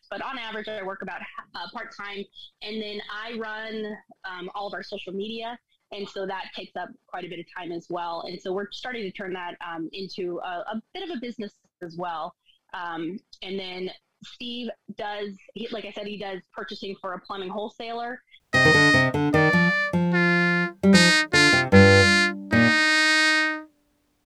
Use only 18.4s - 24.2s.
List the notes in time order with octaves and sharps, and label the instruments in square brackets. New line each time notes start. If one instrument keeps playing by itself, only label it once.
[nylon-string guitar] C3 [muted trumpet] D#5
[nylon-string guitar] D#3
D3
C3
D3
[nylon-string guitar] D#3 [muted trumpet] D5
[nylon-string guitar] F3
F3
[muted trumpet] F4
[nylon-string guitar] G3
[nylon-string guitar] F3 [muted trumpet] D#4
[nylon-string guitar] D3 [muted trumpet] F4
[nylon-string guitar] C3
[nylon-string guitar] G2 [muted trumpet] F4
[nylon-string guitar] A#2 [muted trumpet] D#4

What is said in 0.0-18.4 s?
But on average, I work about uh, part time. And then I run um, all of our social media. And so that takes up quite a bit of time as well. And so we're starting to turn that um, into a, a, bit of a business as well. Um, and then Steve does, he, like I said, he does purchasing for a plumbing wholesaler.